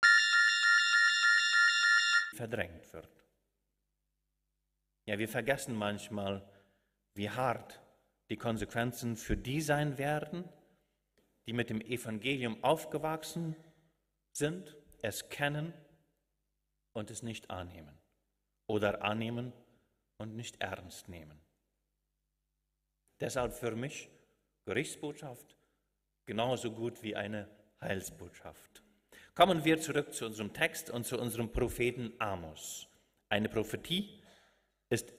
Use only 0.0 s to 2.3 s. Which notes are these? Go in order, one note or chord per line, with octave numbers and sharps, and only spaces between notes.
F6 A6 A#6